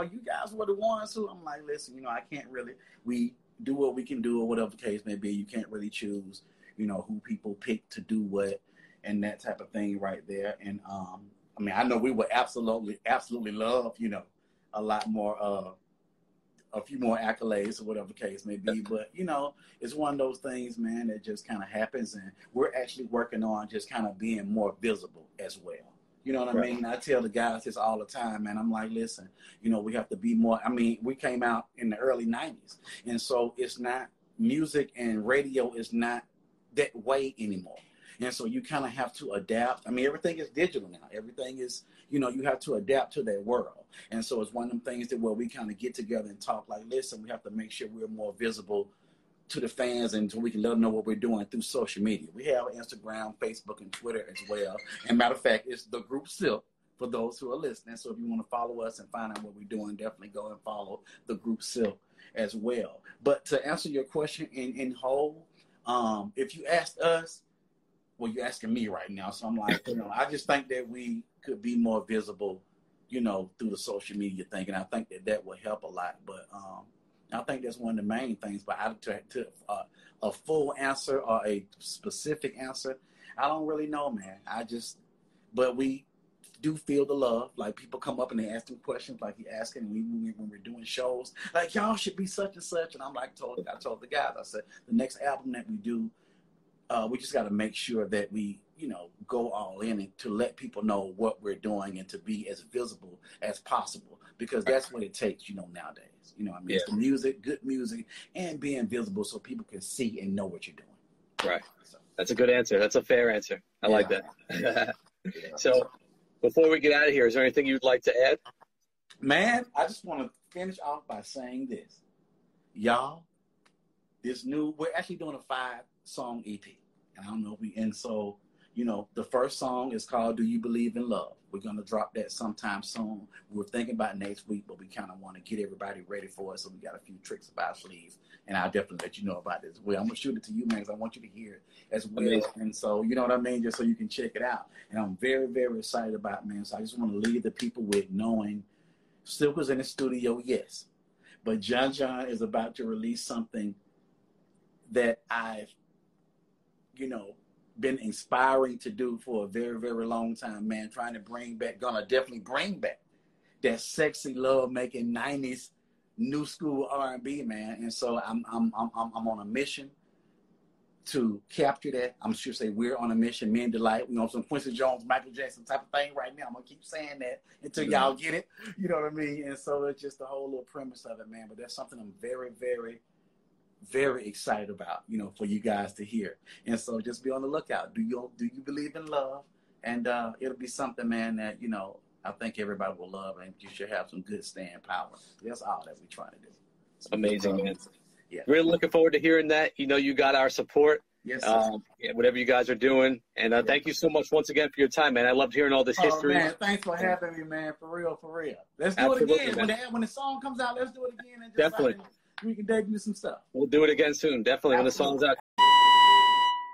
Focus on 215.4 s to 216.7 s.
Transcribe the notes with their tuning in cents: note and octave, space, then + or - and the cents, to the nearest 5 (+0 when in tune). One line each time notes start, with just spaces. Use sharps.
B5 -15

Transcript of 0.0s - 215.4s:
you guys were the ones who I'm like, listen, you know, I can't really we do what we can do or whatever case may be. You can't really choose, you know, who people pick to do what and that type of thing right there. And um, I mean, I know we would absolutely, absolutely love, you know, a lot more uh a few more accolades or whatever the case may be. But you know, it's one of those things, man, that just kind of happens, and we're actually working on just kind of being more visible as well. You know what right. I mean? I tell the guys this all the time, man. I'm like, listen, you know, we have to be more. I mean, we came out in the early '90s, and so it's not music and radio is not that way anymore. And so you kind of have to adapt. I mean, everything is digital now. Everything is, you know, you have to adapt to that world. And so it's one of them things that where we kind of get together and talk like, listen, we have to make sure we're more visible to the fans and so we can let them know what we're doing through social media. We have Instagram, Facebook, and Twitter as well. And matter of fact, it's the group Silk for those who are listening. So if you want to follow us and find out what we're doing, definitely go and follow the group Silk as well. But to answer your question in, in whole, um, if you asked us, well, you're asking me right now. So I'm like, you know, I just think that we could be more visible, you know, through the social media thing. And I think that that would help a lot. But um, I think that's one of the main things. But I, to, to uh, a full answer or a specific answer, I don't really know, man. I just, but we do feel the love. Like people come up and they ask them questions, like you asking me when we're doing shows, like y'all should be such and such. And I'm like, told I told the guys, I said the next album that we do, uh, we just got to make sure that we, you know, go all in and to let people know what we're doing and to be as visible as possible because that's what it takes, you know, nowadays. You know, I mean, yeah. it's the music, good music, and being visible so people can see and know what you're doing. Right. So. That's a good answer. That's a fair answer. I yeah. like that. yeah. So, before we get out of here, is there anything you'd like to add? Man, I just want to finish off by saying this. Y'all, this new, we're actually doing a five song EP. I don't know if we and so you know the first song is called "Do You Believe in Love." We're gonna drop that sometime soon. We are thinking about next week, but we kind of want to get everybody ready for it. So we got a few tricks up our sleeves, and I'll definitely let you know about this. Well, I'm gonna shoot it to you, man, because I want you to hear it as well. Amazing. And so you know what I mean, just so you can check it out. And I'm very, very excited about, man. So I just want to leave the people with knowing Silk was in the studio, yes, but John John is about to release something that I've you know, been inspiring to do for a very, very long time, man. Trying to bring back, gonna definitely bring back that sexy love making '90s new school R&B, man. And so I'm I'm I'm I'm on a mission to capture that. I'm sure say we're on a mission. Me and Delight, you know, some Quincy Jones, Michael Jackson type of thing right now. I'm gonna keep saying that until y'all get it. You know what I mean? And so it's just the whole little premise of it, man. But that's something I'm very, very very excited about, you know, for you guys to hear. And so just be on the lookout. Do you do you believe in love? And uh, it'll be something, man, that you know I think everybody will love, and you should have some good staying power. That's all that we're trying to do. So, Amazing, man. Yeah, really looking forward to hearing that. You know, you got our support. Yes, um, yeah, whatever you guys are doing. And uh, thank you so much once again for your time, man. I loved hearing all this oh, history. Man, thanks for having me, man. For real, for real. Let's do Absolutely, it again. When the, when the song comes out, let's do it again. And just Definitely. Like, we can debut some stuff. We'll do it again soon. Definitely when the song's out.